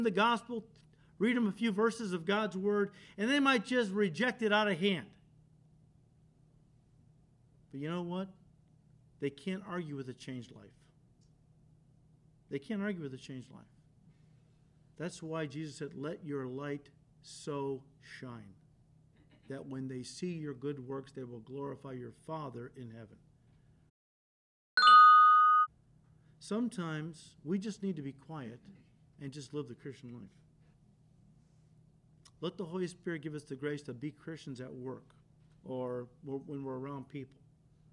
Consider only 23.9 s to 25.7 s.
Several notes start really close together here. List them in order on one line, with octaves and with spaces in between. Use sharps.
F#6 D#6 F#7